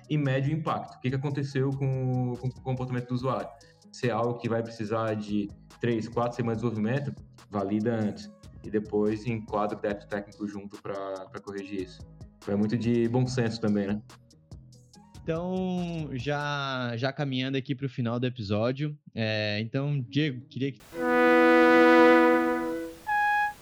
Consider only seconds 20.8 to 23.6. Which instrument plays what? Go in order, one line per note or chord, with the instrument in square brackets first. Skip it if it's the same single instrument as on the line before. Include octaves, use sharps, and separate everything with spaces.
[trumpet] B3 [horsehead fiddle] E4 B4
[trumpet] G#5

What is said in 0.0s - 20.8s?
e mede o impacto. O que, que aconteceu com, com o comportamento do usuário? Se é algo que vai precisar de 3, 4 semanas de desenvolvimento, valida antes e depois enquadra o débito técnico junto para corrigir isso. Então é muito de bom senso também, né? Então, já, já caminhando aqui para o final do episódio, é, então, Diego, queria que